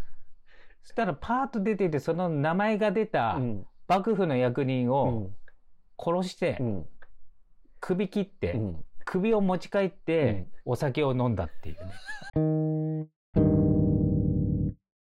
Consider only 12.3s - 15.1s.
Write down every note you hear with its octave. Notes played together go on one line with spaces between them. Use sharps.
D#3
D1 G2 D#3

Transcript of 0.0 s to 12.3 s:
そしたらパーッと出ていて、その名前が出たうん。幕府の役人うをん。殺してう、ん。首切って、うん。首を持ち帰っうてん、お酒を飲んだっていうね。